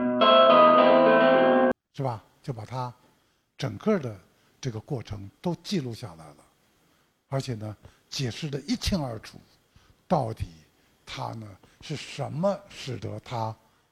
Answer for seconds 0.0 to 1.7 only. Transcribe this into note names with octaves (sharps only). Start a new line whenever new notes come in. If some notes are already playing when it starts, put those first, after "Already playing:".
Already playing: B2
A3 C5 E5
E2 B4 D#5
E2 C4 E4
A3
C4
B2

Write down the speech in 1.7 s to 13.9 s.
是吧？就把他整个的这个过程都记录下来了，而且呢，解释的一清二楚，到底他呢是什么使得他